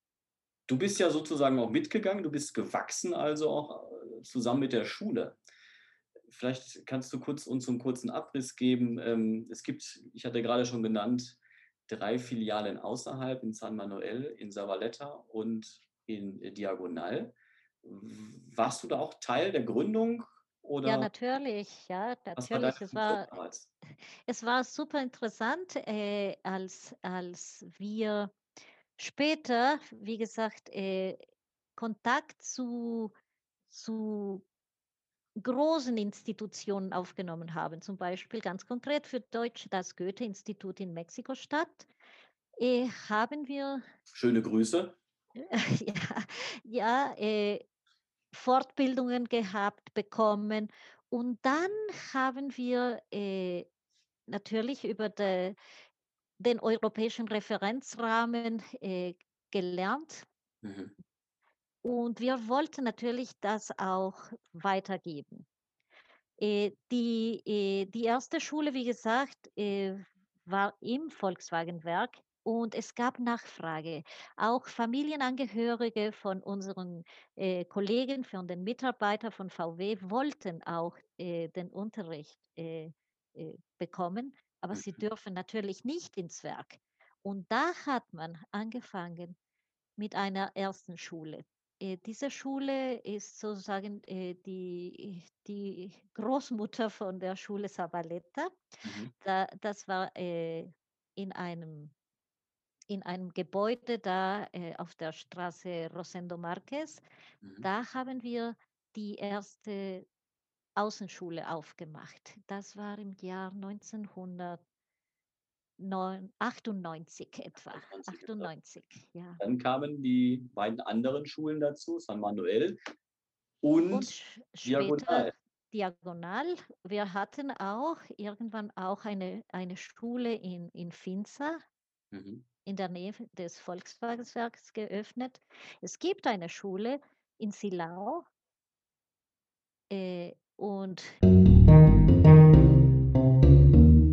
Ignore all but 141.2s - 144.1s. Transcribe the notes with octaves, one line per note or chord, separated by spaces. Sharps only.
F#2
D1
D#3
G1
F2
D#3
C2
C3
C#2
D#2